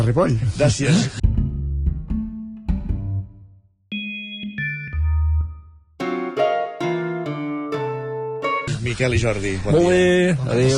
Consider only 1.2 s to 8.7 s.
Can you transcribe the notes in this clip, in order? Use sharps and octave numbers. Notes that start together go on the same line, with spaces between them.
A2
C#2
D#3
A3
G3
G2
G#3
D3
D#2
F#3 C4 F4
G#4 A#4 C#5 D#5 F5
E3 A#3 F4
D3
C3 F3 A4
C#4 A#4 C#5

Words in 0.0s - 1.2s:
de Ripoll. Gràcies,